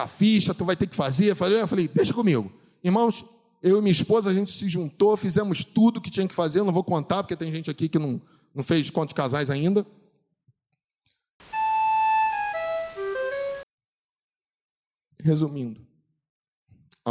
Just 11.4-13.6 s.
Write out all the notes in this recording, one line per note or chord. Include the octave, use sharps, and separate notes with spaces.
A5
G#5
E5
G4
C5
C#5